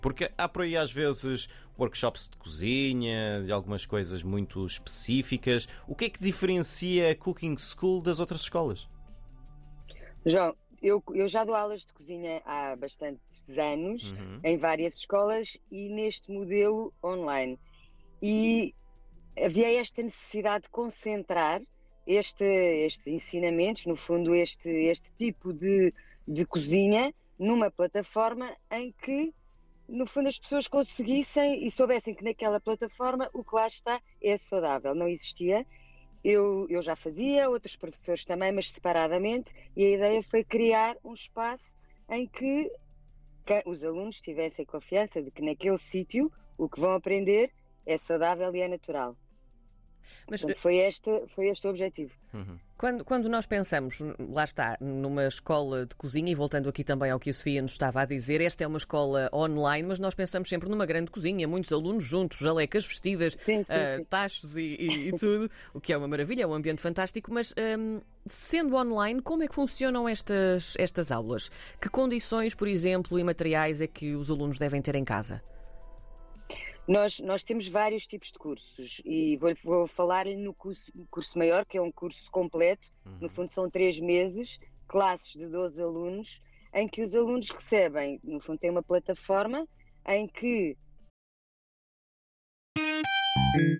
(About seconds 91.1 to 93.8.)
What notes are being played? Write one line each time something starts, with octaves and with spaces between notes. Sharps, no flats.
D#4
G5
C2
D3 E3 G#6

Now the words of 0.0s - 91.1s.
Porque há por aí às vezes workshops de cozinha, de algumas coisas muito específicas. O que é que diferencia a Cooking School das outras escolas? João, eu, eu já dou aulas de cozinha há bastantes anos, Uhum. em várias escolas e neste modelo online. E havia esta necessidade de concentrar este, estes ensinamentos, no fundo, este, este tipo de, de cozinha, numa plataforma em que, no fundo, as pessoas conseguissem e soubessem que naquela plataforma o que lá está é saudável. Não existia. Eu, eu já fazia, outros professores também, mas separadamente, e a ideia foi criar um espaço em que os alunos tivessem confiança de que naquele sítio o que vão aprender é saudável e é natural. Mas Portanto, foi este, foi este o objetivo. Quando, quando nós pensamos, lá está, numa escola de cozinha, e voltando aqui também ao que a Sofia nos estava a dizer, esta é uma escola online, mas nós pensamos sempre numa grande cozinha, muitos alunos juntos, jalecas vestidas, Sim, sim, ah, sim. tachos e, e- e tudo, o que é uma maravilha, é um ambiente fantástico, mas hum, sendo online, como é que funcionam estas, estas aulas? Que condições, por exemplo, e materiais é que os alunos devem ter em casa? Nós, nós temos vários tipos de cursos e vou, vou falar no curso, curso maior, que é um curso completo, no fundo são três meses, classes de 12 alunos, em que os alunos recebem, no fundo tem uma plataforma em que